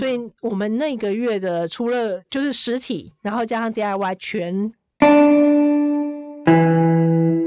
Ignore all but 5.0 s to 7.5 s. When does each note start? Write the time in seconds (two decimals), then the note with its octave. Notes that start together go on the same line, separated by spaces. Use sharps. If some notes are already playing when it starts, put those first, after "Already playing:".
5.02 D4
6.47 E3